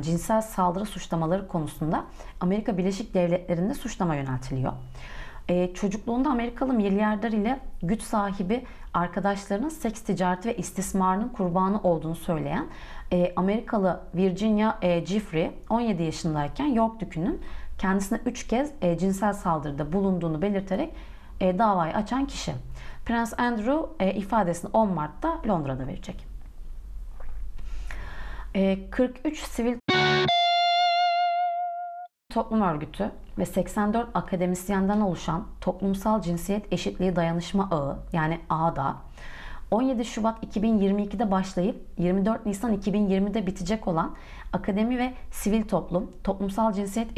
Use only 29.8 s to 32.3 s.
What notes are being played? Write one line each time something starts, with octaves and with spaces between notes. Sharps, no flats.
D2 F#4
F5